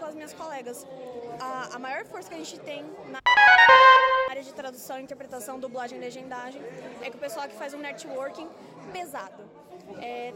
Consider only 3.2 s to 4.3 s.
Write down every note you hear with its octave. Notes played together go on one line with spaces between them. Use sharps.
B5
G#5
F#5
A#5
C5